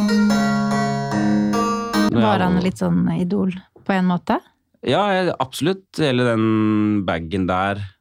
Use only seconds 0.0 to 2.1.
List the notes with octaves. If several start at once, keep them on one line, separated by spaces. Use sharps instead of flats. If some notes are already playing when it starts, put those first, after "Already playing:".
Already playing: G#3
A#4
C#3 C#4
C#3
G#2
A#3
G#3 D#4